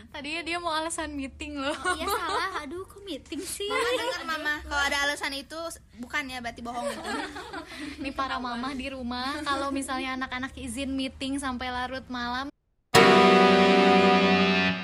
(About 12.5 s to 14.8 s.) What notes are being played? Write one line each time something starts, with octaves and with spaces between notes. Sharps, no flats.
F#2 G3 B3 E4 F#4 A#4